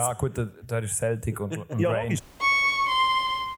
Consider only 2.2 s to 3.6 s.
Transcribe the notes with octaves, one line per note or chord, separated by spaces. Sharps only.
C#6
C6